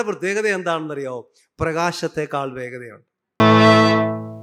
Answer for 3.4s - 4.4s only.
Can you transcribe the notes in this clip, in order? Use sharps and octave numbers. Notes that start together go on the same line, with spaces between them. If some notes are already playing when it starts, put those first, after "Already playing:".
Already playing: A2 E3 A3
E5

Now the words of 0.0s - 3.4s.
പ്രത്യേകത എന്താണെന്നറിയോ? പ്രകാശത്തെക്കാൾ വേഗതയാണ്.